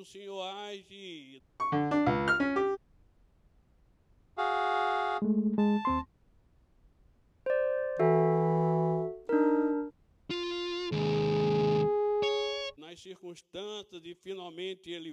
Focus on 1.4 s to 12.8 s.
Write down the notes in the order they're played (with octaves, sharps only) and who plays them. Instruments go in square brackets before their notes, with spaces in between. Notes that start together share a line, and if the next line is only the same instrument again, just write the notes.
[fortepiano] C#6
D3
D4
C#2
F6
C#4
G4
[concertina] F#4 G#4 F5
[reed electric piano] G#3 A3
[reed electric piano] G#3 [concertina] A5
[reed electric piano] D#2 C4 C6
[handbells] C5 D5
[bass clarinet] E3 [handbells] F#4 A4 E5
[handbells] D4 A#4 [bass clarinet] D#4
[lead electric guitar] F4
[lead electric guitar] D#2 G#3 [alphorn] G#4
[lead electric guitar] C#5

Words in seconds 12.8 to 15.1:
nas circunstâncias e finalmente ele